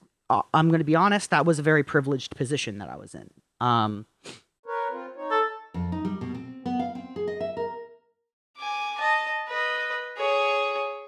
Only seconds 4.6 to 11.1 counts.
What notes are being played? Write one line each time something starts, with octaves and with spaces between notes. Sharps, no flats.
A#4 B4 C#5
C4 F4
D#4 C#5
A4
F2
D#4
G3
B2
C4
B3
F5
C4
G#4
D#5
E5
A#4
G#5 D6
D#5 A5
B4 D#5
G#4 C#5